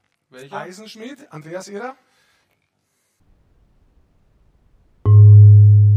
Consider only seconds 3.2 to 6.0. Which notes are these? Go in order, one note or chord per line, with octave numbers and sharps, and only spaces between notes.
G#2